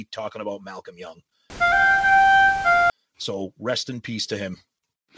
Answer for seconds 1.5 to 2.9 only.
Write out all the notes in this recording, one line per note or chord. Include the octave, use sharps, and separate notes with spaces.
F5
G5
G5
F5